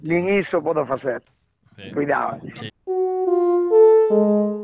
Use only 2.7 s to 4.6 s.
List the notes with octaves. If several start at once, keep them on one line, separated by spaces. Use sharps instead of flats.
F#4
F4
A4
G#3